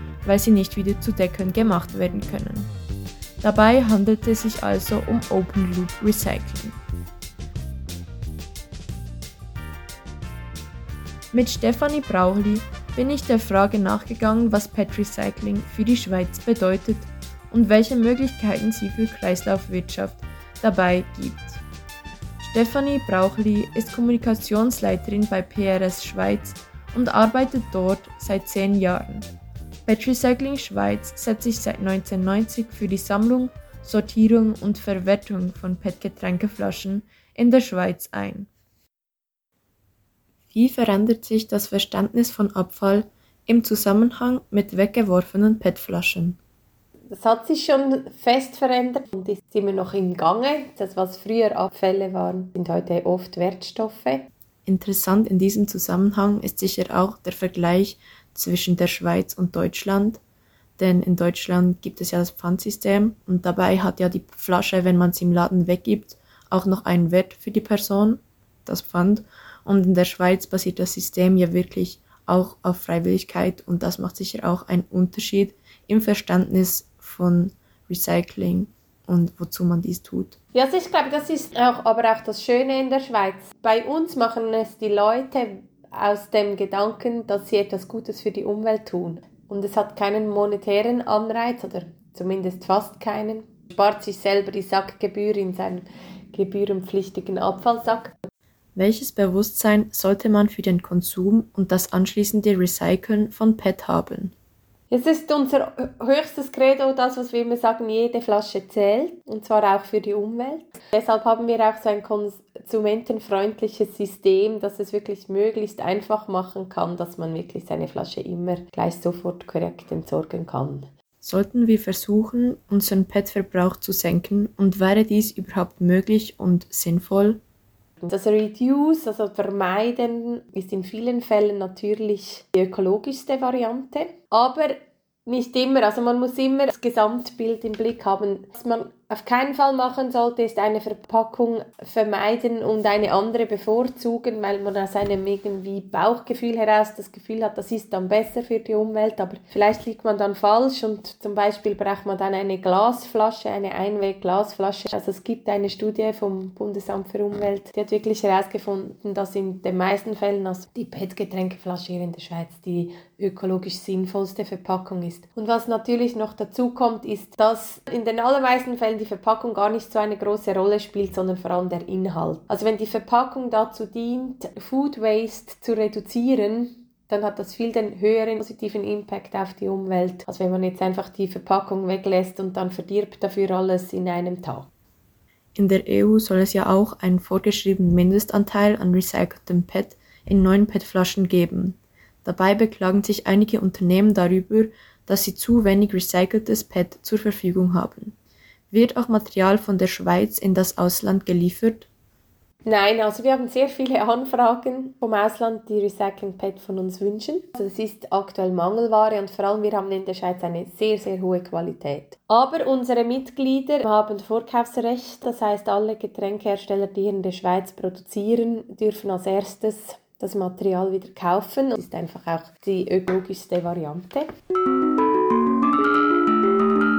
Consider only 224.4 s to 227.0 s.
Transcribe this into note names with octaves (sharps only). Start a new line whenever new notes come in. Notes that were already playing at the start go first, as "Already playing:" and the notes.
F#4
E6
C4
D#4
A4 B5
F#4
A#3 C6
C#4
D4 D6
E6
G#4
F6
D4 E6
F4
A3 E6
G4
A3 D#6
E6
D4
F6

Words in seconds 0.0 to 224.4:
weil sie nicht wieder zu Deckeln gemacht werden können. Dabei handelt es sich also um Open Loop Recycling. Mit Stefanie Brauchli bin ich der Frage nachgegangen, was PET Recycling für die Schweiz bedeutet und welche Möglichkeiten sie für Kreislaufwirtschaft dabei gibt. Stefanie Brauchli ist Kommunikationsleiterin bei PRS Schweiz und arbeitet dort seit zehn Jahren. PET Recycling Schweiz setzt sich seit 1990 für die Sammlung, Sortierung und Verwertung von PET-Getränkeflaschen in der Schweiz ein. Wie verändert sich das Verständnis von Abfall im Zusammenhang mit weggeworfenen PET-Flaschen? Das hat sich schon fest verändert und ist immer noch im Gange. Das, was früher Abfälle waren, sind heute oft Wertstoffe. Interessant in diesem Zusammenhang ist sicher auch der Vergleich zwischen der Schweiz und Deutschland. Denn in Deutschland gibt es ja das Pfandsystem und dabei hat ja die Flasche, wenn man sie im Laden weggibt, auch noch einen Wert für die Person, das Pfand. Und in der Schweiz basiert das System ja wirklich auch auf Freiwilligkeit und das macht sicher auch einen Unterschied im Verständnis von Recycling und wozu man dies tut. Ja, also ich glaube, das ist auch, aber auch das Schöne in der Schweiz. Bei uns machen es die Leute aus dem Gedanken, dass sie etwas Gutes für die Umwelt tun. Und es hat keinen monetären Anreiz oder zumindest fast keinen. Spart sich selber die Sackgebühr in seinem gebührenpflichtigen Abfallsack. Welches Bewusstsein sollte man für den Konsum und das anschließende Recyceln von PET haben? Es ist unser höchstes Credo, das, was wir immer sagen, jede Flasche zählt, und zwar auch für die Umwelt. Deshalb haben wir auch so ein konsumentenfreundliches System, dass es wirklich möglichst einfach machen kann, dass man wirklich seine Flasche immer gleich sofort korrekt entsorgen kann. Sollten wir versuchen, unseren PET-Verbrauch zu senken und wäre dies überhaupt möglich und sinnvoll? Das Reduce, also vermeiden, ist in vielen Fällen natürlich die ökologischste Variante. Aber nicht immer. Also man muss immer das Gesamtbild im Blick haben. Man auf keinen Fall machen sollte, ist eine Verpackung vermeiden und eine andere bevorzugen, weil man aus einem irgendwie Bauchgefühl heraus das Gefühl hat, das ist dann besser für die Umwelt, aber vielleicht liegt man dann falsch und zum Beispiel braucht man dann eine Glasflasche, eine Einwegglasflasche. Also es gibt eine Studie vom Bundesamt für Umwelt, die hat wirklich herausgefunden, dass in den meisten Fällen also die PET-Getränkeflasche hier in der Schweiz die ökologisch sinnvollste Verpackung ist. Und was natürlich noch dazu kommt, ist, dass in den allermeisten Fällen die Verpackung gar nicht so eine große Rolle spielt, sondern vor allem der Inhalt. Also wenn die Verpackung dazu dient, Food Waste zu reduzieren, dann hat das viel den höheren positiven Impact auf die Umwelt, als wenn man jetzt einfach die Verpackung weglässt und dann verdirbt dafür alles in einem Tag. In der EU soll es ja auch einen vorgeschriebenen Mindestanteil an recyceltem PET in neuen PET-Flaschen geben. Dabei beklagen sich einige Unternehmen darüber, dass sie zu wenig recyceltes PET zur Verfügung haben. Wird auch Material von der Schweiz in das Ausland geliefert? Nein, also wir haben sehr viele Anfragen vom Ausland, die Recycling PET von uns wünschen. Also es ist aktuell Mangelware und vor allem wir haben in der Schweiz eine sehr, sehr hohe Qualität. Aber unsere Mitglieder haben Vorkaufsrecht, das heißt alle Getränkehersteller, die in der Schweiz produzieren, dürfen als erstes das Material wieder kaufen. Das ist einfach auch die ökologischste Variante.